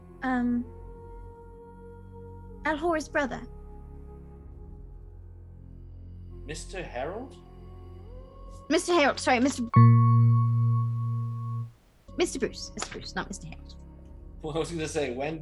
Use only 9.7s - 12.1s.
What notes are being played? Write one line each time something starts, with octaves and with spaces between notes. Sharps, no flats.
A#2 C#6